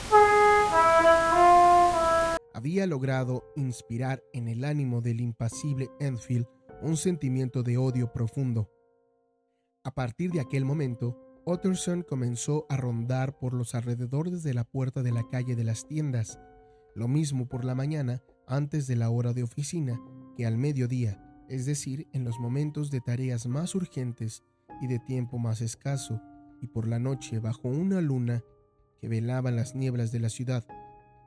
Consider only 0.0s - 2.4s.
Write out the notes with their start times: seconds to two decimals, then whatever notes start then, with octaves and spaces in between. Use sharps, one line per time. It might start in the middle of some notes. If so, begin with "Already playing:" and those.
0.12 G#4
0.72 E4
1.02 E4
1.32 F4
1.92 E4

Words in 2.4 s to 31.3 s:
había logrado inspirar en el ánimo del impasible Enfield un sentimiento de odio profundo. A partir de aquel momento, Utterson comenzó a rondar por los alrededores de la puerta de la calle de las tiendas, lo mismo por la mañana antes de la hora de oficina que al mediodía, es decir, en los momentos de tareas más urgentes y de tiempo más escaso, y por la noche bajo una luna que velaba las nieblas de la ciudad.